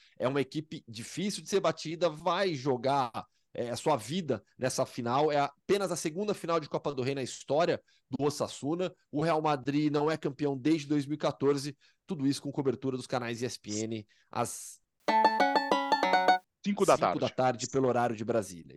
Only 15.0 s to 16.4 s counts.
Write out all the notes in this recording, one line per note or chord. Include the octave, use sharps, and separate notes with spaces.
A3 A5
A5
C#4 F#5
A5
C#4 B5
A5
F#3
F#5
F#5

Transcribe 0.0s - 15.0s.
é uma equipe difícil de ser batida, vai jogar é, a sua vida nessa final. É apenas a segunda final de Copa do Rei na história do Osasuna. O Real Madrid não é campeão desde 2014. Tudo isso com cobertura dos canais ESPN às